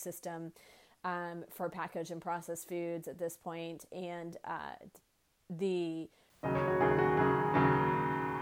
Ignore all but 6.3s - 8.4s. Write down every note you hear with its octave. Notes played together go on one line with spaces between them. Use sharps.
D#2 C#3 F#3 D#5
C#5
F#4
D#2 C#3 F#3 G#4
F#4
D#2 C#3 F#3 G#4
D#2 C#3 F#3